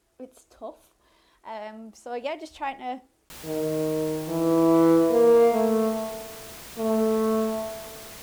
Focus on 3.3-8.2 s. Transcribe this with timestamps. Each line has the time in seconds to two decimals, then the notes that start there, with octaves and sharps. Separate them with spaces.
3.45 D#3
4.28 E3
5.11 A#3
5.53 A3
6.78 A3